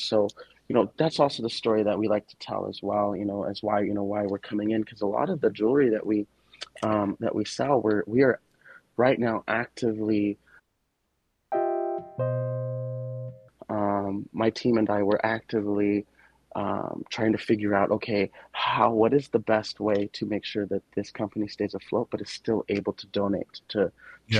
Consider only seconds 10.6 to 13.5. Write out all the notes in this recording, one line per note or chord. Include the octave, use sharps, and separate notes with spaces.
F4 G4 D#5 E5 G5
B2 C5 D#5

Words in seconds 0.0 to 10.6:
So, you know, that's also the story that we like to tell as well. You know, as why you know why we're coming in because a lot of the jewelry that we um, that we sell, we're we are right now actively.